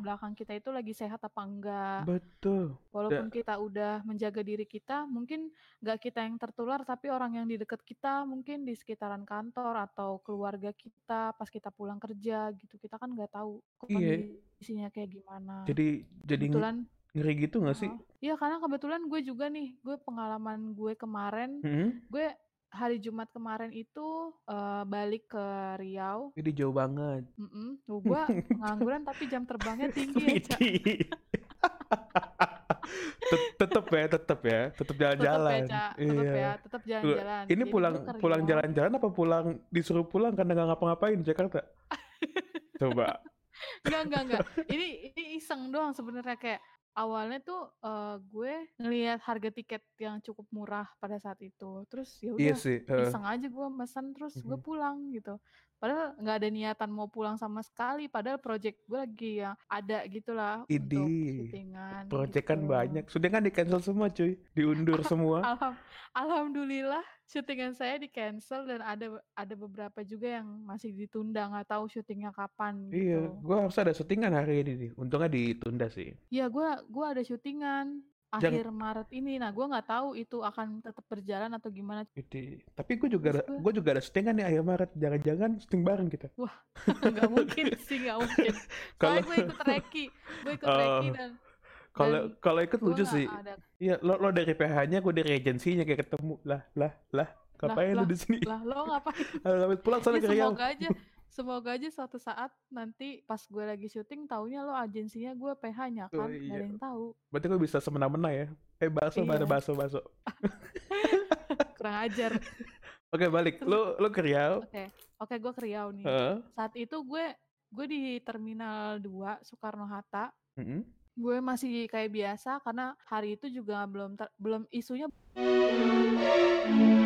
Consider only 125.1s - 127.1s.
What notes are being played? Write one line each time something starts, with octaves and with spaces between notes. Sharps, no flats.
B3 F#4 D#5
A#3 F#4 A4
F4 C#5 D5 E5 A#5
A3 C#4 E4